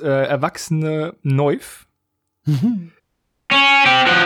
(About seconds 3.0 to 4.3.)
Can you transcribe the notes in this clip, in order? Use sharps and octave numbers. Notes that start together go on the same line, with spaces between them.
C#4
C4 G4
F3 F#4